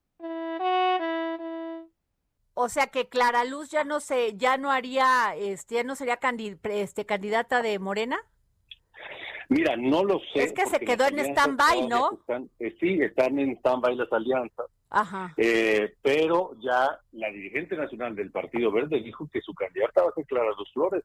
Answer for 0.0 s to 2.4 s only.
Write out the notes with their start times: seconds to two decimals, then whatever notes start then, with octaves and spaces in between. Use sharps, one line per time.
0.20 E4
0.59 F#4
0.99 E4
1.39 E4